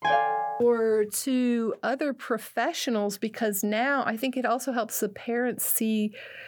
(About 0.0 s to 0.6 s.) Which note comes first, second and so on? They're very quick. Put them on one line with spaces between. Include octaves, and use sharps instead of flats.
C6 G#5 G5 D5 F5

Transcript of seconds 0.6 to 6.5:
or to other professionals because now I think it also helps the parents see